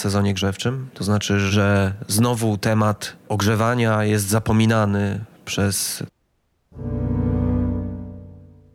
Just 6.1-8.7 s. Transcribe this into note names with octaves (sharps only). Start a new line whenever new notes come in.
F#1 B1 B2 D3 A#3 B3